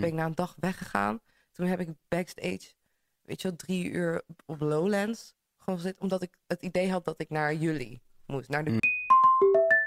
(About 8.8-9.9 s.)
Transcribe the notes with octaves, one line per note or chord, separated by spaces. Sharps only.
D#7
C6
C6
G4
E5
A6